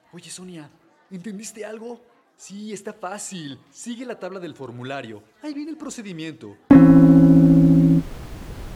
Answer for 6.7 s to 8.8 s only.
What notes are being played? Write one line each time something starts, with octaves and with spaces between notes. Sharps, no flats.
E3 C4 C#4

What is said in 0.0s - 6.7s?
Oye, Sonia, ¿entendiste algo? Sí, está fácil. Sigue la tabla del formulario. Ahí viene el procedimiento.